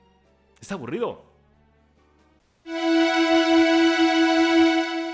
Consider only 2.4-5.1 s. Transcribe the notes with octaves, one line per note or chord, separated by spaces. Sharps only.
E4 F#5